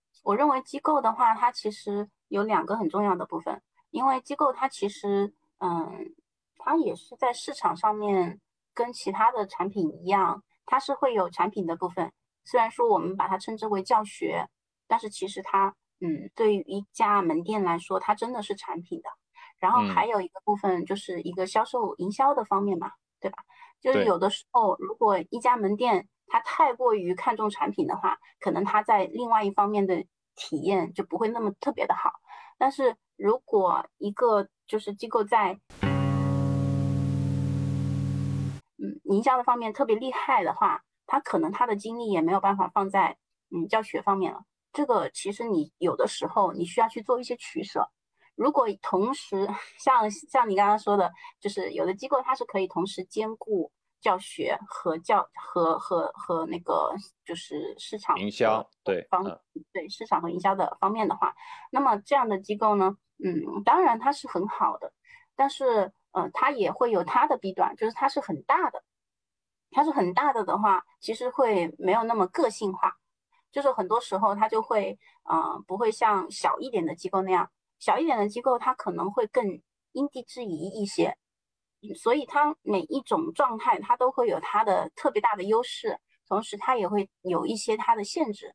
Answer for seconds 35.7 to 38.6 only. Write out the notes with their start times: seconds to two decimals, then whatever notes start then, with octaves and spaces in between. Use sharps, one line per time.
35.83 G2 C#3